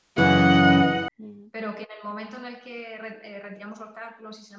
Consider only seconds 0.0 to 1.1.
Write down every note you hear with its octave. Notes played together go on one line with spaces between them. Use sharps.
F#2 C#3 E3 D#5 F#5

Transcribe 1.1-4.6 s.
Pero que en el momento en el que eh, retiramos los cálculos y se le